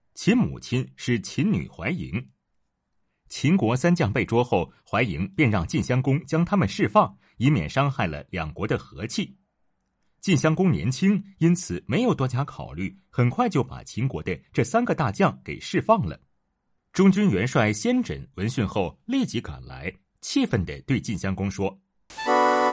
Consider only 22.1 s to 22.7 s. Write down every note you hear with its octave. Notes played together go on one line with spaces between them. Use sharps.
A5
B3 D4 F#4 A4 B5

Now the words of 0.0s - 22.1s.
其母亲是秦女怀嬴。秦国三将被捉后，怀嬴便让晋襄公将他们释放，以免伤害了两国的和气。晋襄公年轻，因此没有多加考虑，很快就把秦国的这三个大将给释放了。中军元帅先轸闻讯后，立即赶来，气愤地对晋襄公说